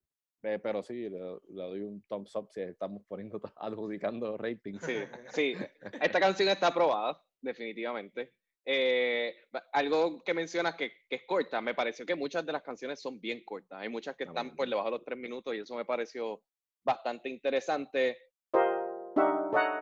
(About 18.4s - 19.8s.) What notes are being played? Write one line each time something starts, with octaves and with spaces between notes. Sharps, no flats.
F4 G4 A#4 C5 D#5
D4 D#4 G4 E5 F#5 C#6
A4 C#5 D#5 E5 F#5 A#5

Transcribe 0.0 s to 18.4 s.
Eh, pero sí, le, doy un thumbs up si estamos poniendo, adjudicando rating. Sí, sí. Esta canción está aprobada, definitivamente. algo que mencionas que, que, es corta, me pareció que muchas de las canciones son bien cortas. Hay muchas que están por debajo de los tres minutos y eso me pareció bastante interesante.